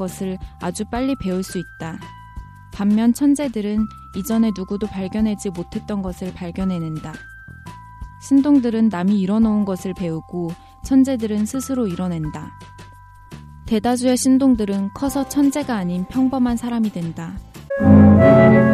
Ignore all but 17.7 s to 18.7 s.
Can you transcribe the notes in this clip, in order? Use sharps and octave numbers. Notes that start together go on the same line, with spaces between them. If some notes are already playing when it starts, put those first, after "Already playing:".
Already playing: C#5
F#2 D#3 G#3 C4
C3 F#3 A3 C#4 E5
C#5